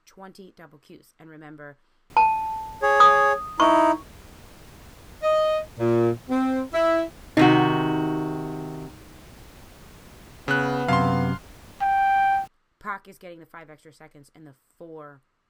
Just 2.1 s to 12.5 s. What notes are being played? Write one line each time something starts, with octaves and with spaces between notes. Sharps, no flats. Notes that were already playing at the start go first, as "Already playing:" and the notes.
A5
G#4 C#5
D#6
D#4 E4 C#6
D#5
A#2
C4
E4
C3 D#3 D#4 F#4
C#3 B3 F#6
F#2 C3 F5 C6
G5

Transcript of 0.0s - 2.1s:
20 double Qs. And remember,